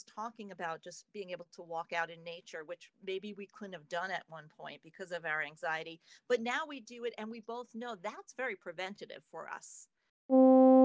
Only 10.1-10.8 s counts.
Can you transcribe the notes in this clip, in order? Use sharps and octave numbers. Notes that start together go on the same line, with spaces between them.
C4